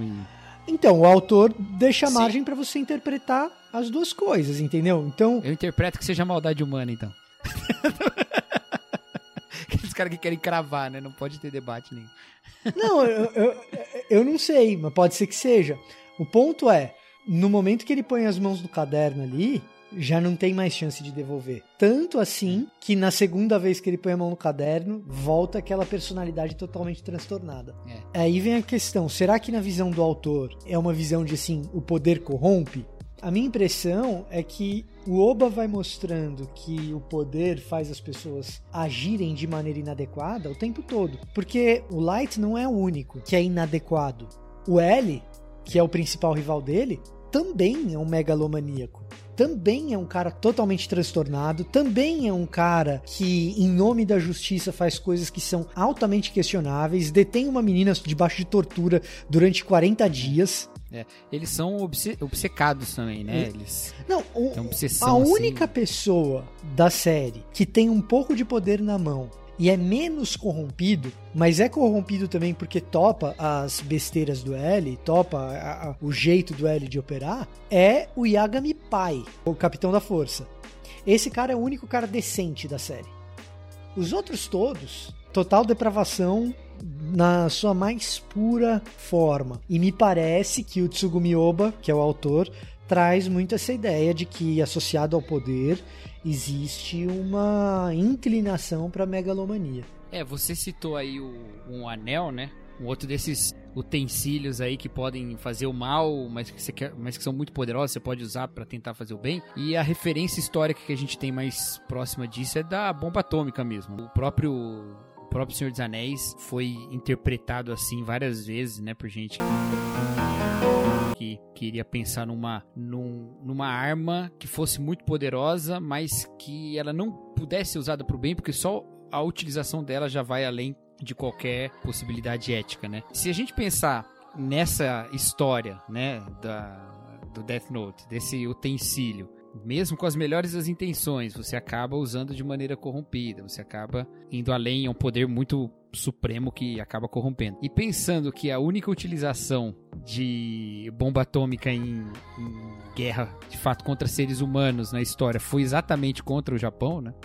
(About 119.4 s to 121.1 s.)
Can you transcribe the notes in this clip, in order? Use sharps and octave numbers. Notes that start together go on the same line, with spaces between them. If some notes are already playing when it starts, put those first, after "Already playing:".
Already playing: F3 A#3 A#4
A#2
A#3
B2
E2
G#3
F#3 B3 B4
A#2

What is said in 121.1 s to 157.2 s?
que queria pensar numa, num, numa arma que fosse muito poderosa, mas que ela não pudesse ser usada para o bem, porque só a utilização dela já vai além de qualquer possibilidade ética, né? Se a gente pensar nessa história, né, da, do Death Note, desse utensílio, mesmo com as melhores das intenções, você acaba usando de maneira corrompida, você acaba indo além, é um poder muito supremo que acaba corrompendo. E pensando que a única utilização de bomba atômica em, em, guerra, de fato, contra seres humanos na história foi exatamente contra o Japão, né?